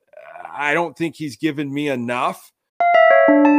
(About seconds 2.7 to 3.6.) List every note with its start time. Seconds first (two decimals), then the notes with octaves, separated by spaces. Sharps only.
2.80 F5
2.94 E5
3.10 C#5
3.28 D4
3.45 A5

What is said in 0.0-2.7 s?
I don't think he's given me enough